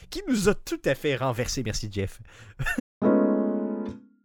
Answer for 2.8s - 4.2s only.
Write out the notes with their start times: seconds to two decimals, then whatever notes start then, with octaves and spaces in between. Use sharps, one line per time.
3.02 G#3 A3 B3 C#4 D#4 F4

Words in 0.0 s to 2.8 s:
qui nous a tout à fait renversé. Merci Jeff.